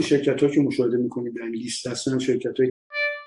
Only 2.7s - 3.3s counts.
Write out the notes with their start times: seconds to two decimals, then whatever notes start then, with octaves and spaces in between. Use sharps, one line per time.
2.93 D5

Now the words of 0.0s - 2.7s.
شرکت ها که مشاهده می‌کنید در لیست هستن شرکت های